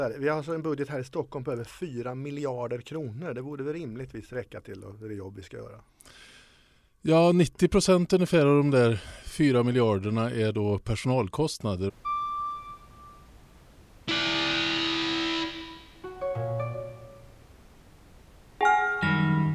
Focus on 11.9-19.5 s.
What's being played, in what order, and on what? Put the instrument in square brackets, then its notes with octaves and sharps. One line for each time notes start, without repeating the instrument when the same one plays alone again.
[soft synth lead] D6
[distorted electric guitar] E4 D5
[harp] F#4
C#5
A#2
D5
[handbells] G#4 F6 [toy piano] F#5 G#5
[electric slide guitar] F#2 G3 [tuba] D#3 [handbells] A#6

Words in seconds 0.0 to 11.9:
ärlig, vi har alltså en budget här i Stockholm på över 4 miljarder kronor. Det borde väl rimligtvis räcka till det jobb vi ska göra? Ja, 90 procent ungefär av de där 4 miljarderna är då personalkostnader